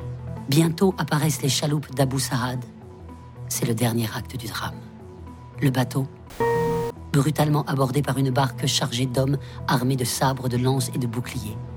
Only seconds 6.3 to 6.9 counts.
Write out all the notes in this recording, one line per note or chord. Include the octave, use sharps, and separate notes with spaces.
B2 A#4
E2
B2